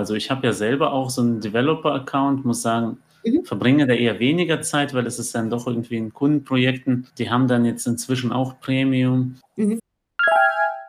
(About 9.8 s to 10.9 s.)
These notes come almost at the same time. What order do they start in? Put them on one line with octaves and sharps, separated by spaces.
F6 G#6 E5 G#5 G5